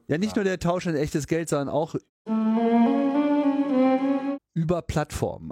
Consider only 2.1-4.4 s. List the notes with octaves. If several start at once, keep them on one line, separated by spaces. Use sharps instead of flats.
A3
A#3
C#4
D4
C#4
C4
C#4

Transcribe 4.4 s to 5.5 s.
über Plattformen.